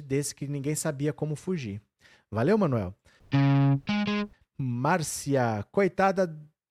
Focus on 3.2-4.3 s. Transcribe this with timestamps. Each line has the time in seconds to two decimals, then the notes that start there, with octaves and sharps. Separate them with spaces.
3.34 C#3
3.89 G#3
4.07 G#3